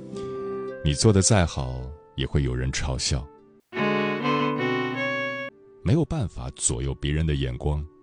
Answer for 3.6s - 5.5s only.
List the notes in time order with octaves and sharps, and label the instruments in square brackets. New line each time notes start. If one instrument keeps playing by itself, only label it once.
[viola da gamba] D3 G#3 F#4
D3 B3 C5
B2 C4 F#4
C#5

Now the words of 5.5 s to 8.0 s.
没有办法左右别人的眼光，